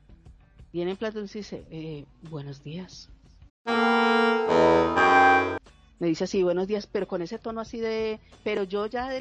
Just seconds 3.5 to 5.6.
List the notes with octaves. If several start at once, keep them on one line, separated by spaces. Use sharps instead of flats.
A#3 B3 G4 A4
E2 D#4 E4 D#5
F#2 G#4 G5